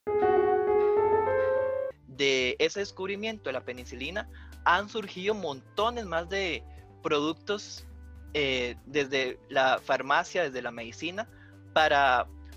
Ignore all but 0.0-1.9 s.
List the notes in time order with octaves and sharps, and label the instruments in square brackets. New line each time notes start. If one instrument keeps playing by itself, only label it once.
[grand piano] G#4
F#4
F#4
G#4
A4
G#4
A4
C5
C#5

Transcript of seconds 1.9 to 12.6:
de ese descubrimiento de la penicilina han surgido montones más de productos eh, desde la farmacia, desde la medicina, para